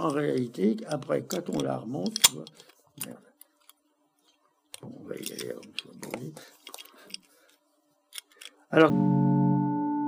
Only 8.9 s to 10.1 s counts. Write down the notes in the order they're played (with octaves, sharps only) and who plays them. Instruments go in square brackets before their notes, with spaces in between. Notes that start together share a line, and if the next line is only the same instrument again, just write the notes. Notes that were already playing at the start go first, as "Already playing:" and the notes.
Already playing: [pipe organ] C#3 F#3 A#3 D4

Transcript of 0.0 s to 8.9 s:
en réalité, après quand on la remonte, tu vois, merde. Bon, on va y aller. Alors